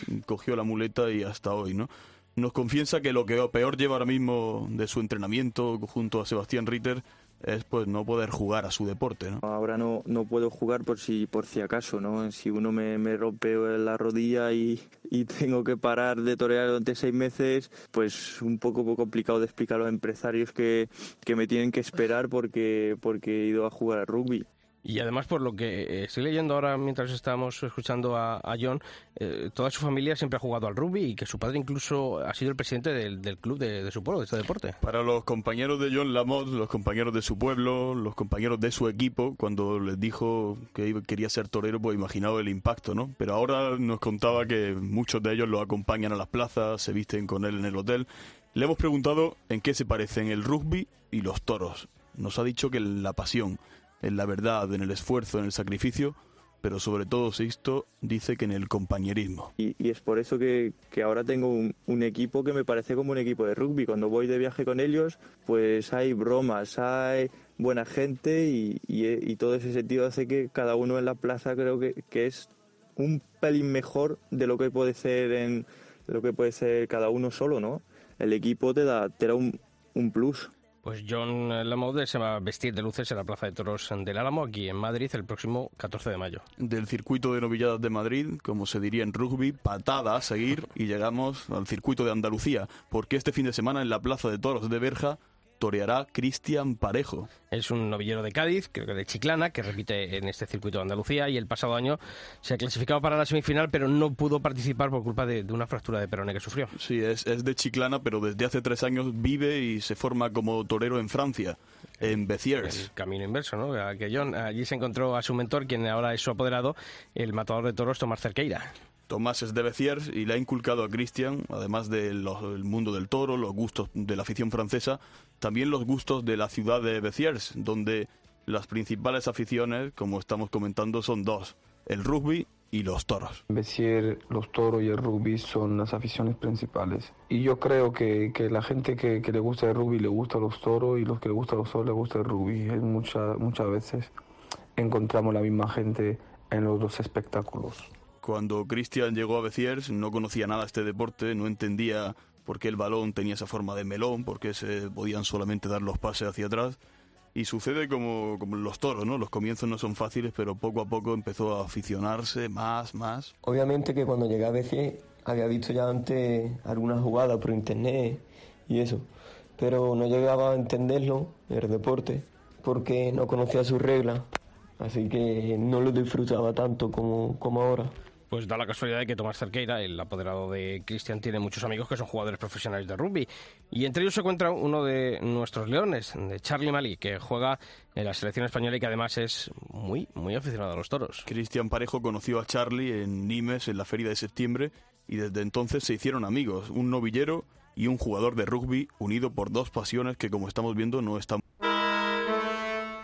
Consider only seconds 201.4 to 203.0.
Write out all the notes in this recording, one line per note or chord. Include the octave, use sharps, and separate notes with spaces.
G#3 E4 A#4
A3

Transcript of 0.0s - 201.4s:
cogió la muleta y hasta hoy, ¿no? Nos confiesa que lo que peor lleva ahora mismo de su entrenamiento junto a Sebastián Ritter es pues no poder jugar a su deporte, ¿no? Ahora no, no puedo jugar por si, por si acaso, ¿no? Si uno me, me rompe la rodilla y, y tengo que parar de torear durante seis meses, pues un poco complicado de explicar a los empresarios que, que me tienen que esperar porque, porque he ido a jugar al rugby. Y además, por lo que eh, estoy leyendo ahora mientras estábamos escuchando a, a John, eh, toda su familia siempre ha jugado al rugby y que su padre incluso ha sido el presidente del, del club de, de su pueblo, de este deporte. Para los compañeros de John Lamotte, los compañeros de su pueblo, los compañeros de su equipo, cuando les dijo que quería ser torero, pues imaginaba el impacto, ¿no? Pero ahora nos contaba que muchos de ellos lo acompañan a las plazas, se visten con él en el hotel. Le hemos preguntado en qué se parecen el rugby y los toros. Nos ha dicho que la pasión, en la verdad, en el esfuerzo, en el sacrificio, pero sobre todo, Sixto dice que en el compañerismo. Y, es por eso que, que ahora tengo un, equipo que me parece como un equipo de rugby. Cuando voy de viaje con ellos, pues hay bromas, hay buena gente y, y, y todo ese sentido hace que cada uno en la plaza creo que, que es un pelín mejor de lo que puede ser en lo que puede ser cada uno solo, ¿no? El equipo te da, te da un, un plus. Pues John Lamotte se va a vestir de luces en la Plaza de Toros del Álamo, aquí en Madrid, el próximo 14 de mayo. del circuito de novilladas de Madrid, como se diría en rugby, patada a seguir y llegamos al circuito de Andalucía, porque este fin de semana en la Plaza de Toros de Berja toreará Cristian Parejo. Es un novillero de Cádiz, creo que de Chiclana, que repite en este circuito de Andalucía y el pasado año se ha clasificado para la semifinal, pero no pudo participar por culpa de, de una fractura de perone que sufrió. Sí, es, es de Chiclana, pero desde hace tres años vive y se forma como torero en Francia, en Béziers. El camino inverso, ¿no? A Que John allí se encontró a su mentor, quien ahora es su apoderado, el matador de toros Tomás Cerqueira. Tomás es de Béziers y le ha inculcado a Cristian, además del mundo del toro, los gustos de la afición francesa, también los gustos de la ciudad de Béziers, donde las principales aficiones, como estamos comentando, son dos, el rugby y los toros. Béziers, los toros y el rugby son las aficiones principales. Y yo creo que, que la gente que, le gusta el rugby le gusta los toros y los que le gustan los toros le gusta el rugby. Es mucha- muchas veces encontramos la misma gente en los dos espectáculos. Cuando Cristian llegó a Béziers no conocía nada este deporte, no entendía por qué el balón tenía esa forma de melón, por qué se podían solamente dar los pases hacia atrás. Y sucede como, como los toros, ¿no? Los comienzos no son fáciles, pero poco a poco empezó a aficionarse más, más. Obviamente que cuando llegué a BC había visto ya antes algunas jugadas por internet y eso, pero no llegaba a entenderlo, el deporte, porque no conocía sus reglas, así que no lo disfrutaba tanto como, como ahora. Pues da la casualidad de que Tomás Cerqueira, el apoderado de Cristian, tiene muchos amigos que son jugadores profesionales de rugby. Y entre ellos se encuentra uno de nuestros leones, de Charlie Mali, que juega en la selección española y que además es muy, muy aficionado a los toros. Cristian Parejo conoció a Charlie en Nimes en la feria de septiembre y desde entonces se hicieron amigos, un novillero y un jugador de rugby unido por dos pasiones que como estamos viendo no están